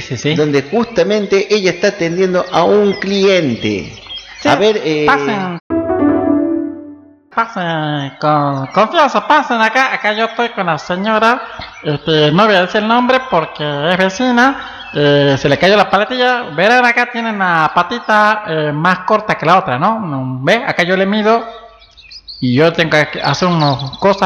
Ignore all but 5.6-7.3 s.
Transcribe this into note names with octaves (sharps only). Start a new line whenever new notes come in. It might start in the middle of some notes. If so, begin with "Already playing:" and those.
E4
F#4
D4
E4
D4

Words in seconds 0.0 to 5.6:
sí, sí. donde justamente ella está atendiendo a un cliente. Sí, a ver, eh, pasen,